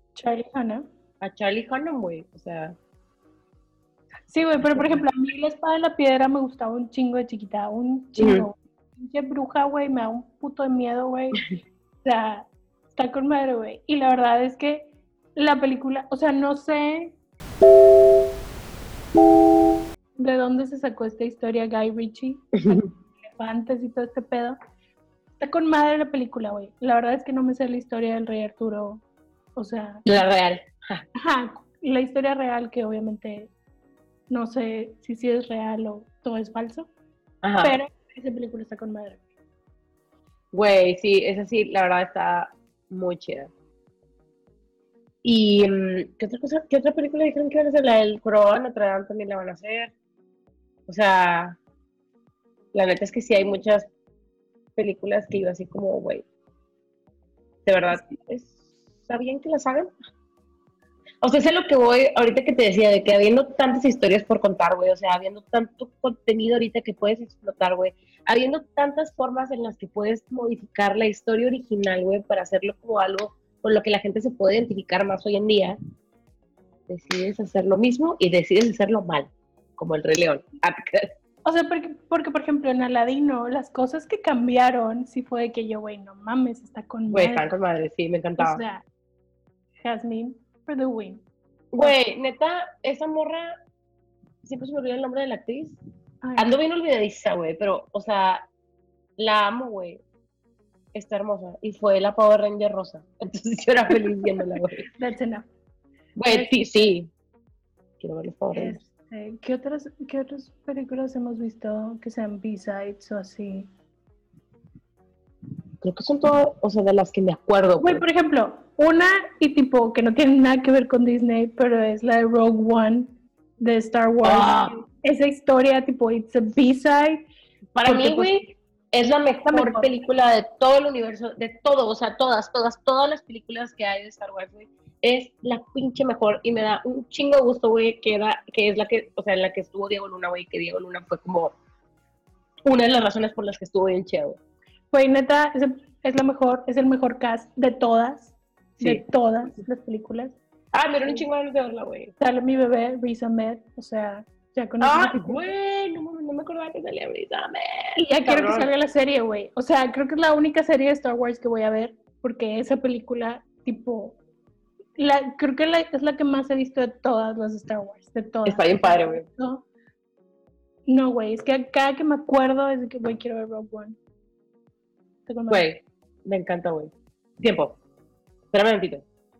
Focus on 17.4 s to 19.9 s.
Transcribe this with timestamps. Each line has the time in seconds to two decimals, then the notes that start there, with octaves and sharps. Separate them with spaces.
17.62 G4 C5 E5
19.15 E4 G#4 E5 G5